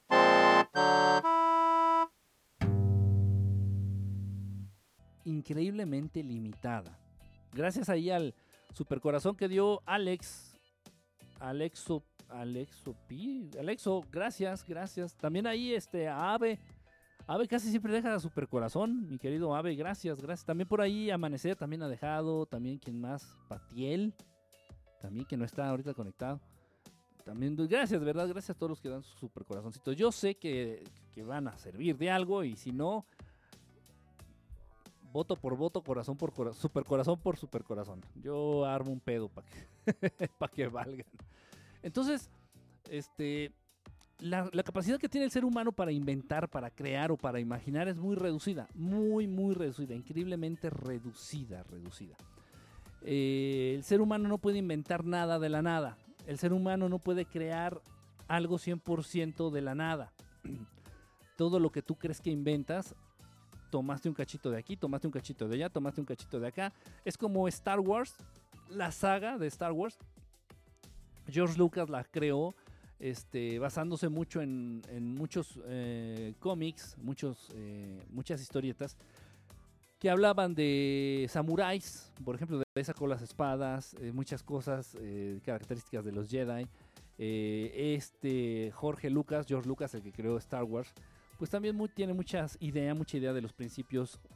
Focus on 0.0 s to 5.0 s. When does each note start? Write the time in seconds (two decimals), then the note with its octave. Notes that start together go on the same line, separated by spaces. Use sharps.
0.11 A#2 F3 G#3 C4 A5 C6
0.76 D3 F#3 G6
1.24 E4
2.61 G2 A#2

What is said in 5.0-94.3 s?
increíblemente limitada. Gracias ahí al supercorazón que dio Alex, Alexo, Alexo Pi, Alexo, gracias, gracias. También ahí este Ave, Ave casi siempre deja supercorazón, mi querido Ave, gracias, gracias. También por ahí Amanecer también ha dejado, también quien más, Patiel, también que no está ahorita conectado. También, gracias, ¿verdad? Gracias a todos los que dan su supercorazoncito. Yo sé que, que van a servir de algo y si no, voto por voto, corazón por corazón, super corazón por super corazón. Yo armo un pedo para que valgan. Entonces, este, la, capacidad que tiene el ser humano para inventar, para crear o para imaginar es muy reducida, muy, muy reducida, increíblemente reducida, reducida. Eh, el ser humano no puede inventar nada de la nada. El ser humano no puede crear algo 100% de la nada. Todo lo que tú crees que inventas tomaste un cachito de aquí, tomaste un cachito de allá, tomaste un cachito de acá. Es como Star Wars, la saga de Star Wars. George Lucas la creó este, basándose mucho en, muchos eh, cómics, muchos, eh, muchas historietas. que hablaban de samuráis, por ejemplo, de ahí sacó las espadas, eh, muchas cosas, características de los Jedi. Este Jorge Lucas, George Lucas, el que creó Star Wars, pues también tiene muchas ideas, mucha idea de los principios